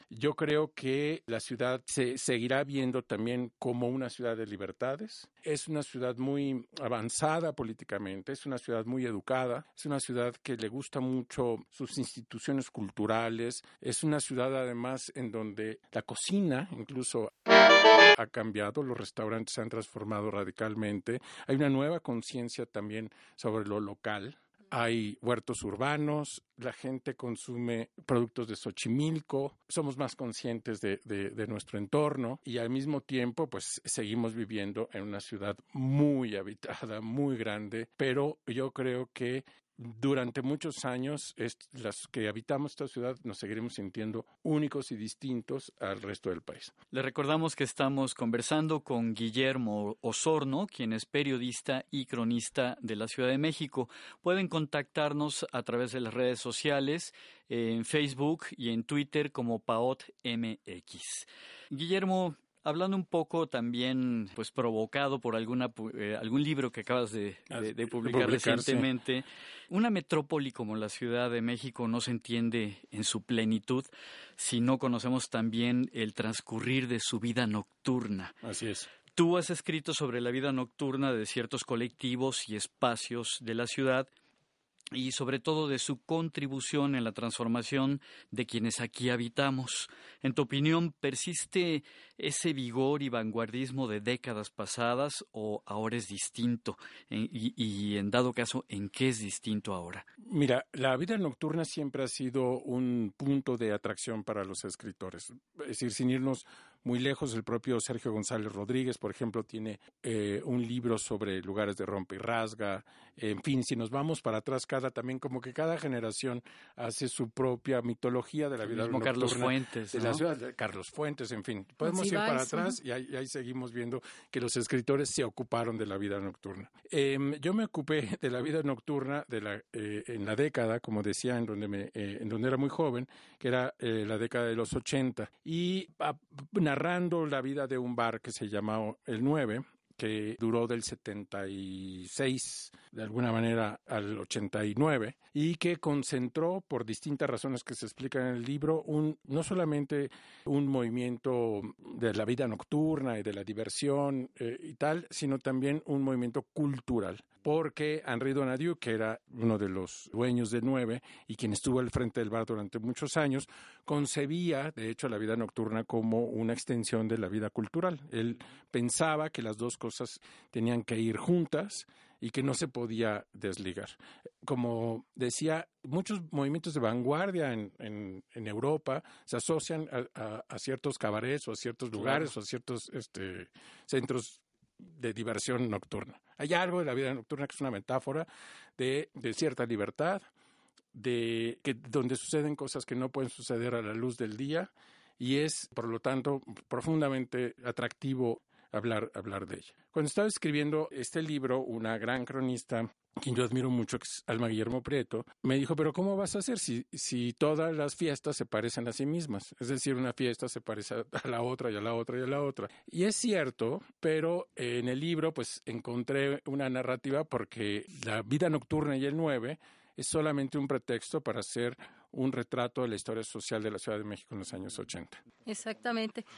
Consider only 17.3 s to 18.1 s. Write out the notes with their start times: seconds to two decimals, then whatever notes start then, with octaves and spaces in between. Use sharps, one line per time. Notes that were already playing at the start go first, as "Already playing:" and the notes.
17.49 G3 A#3 E4
17.69 D5
17.84 E4 A4
17.98 G#4 D5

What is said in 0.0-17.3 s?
Yo creo que la ciudad se seguirá viendo también como una ciudad de libertades. Es una ciudad muy avanzada políticamente, es una ciudad muy educada, es una ciudad que le gusta mucho sus instituciones culturales, es una ciudad además en donde la cocina incluso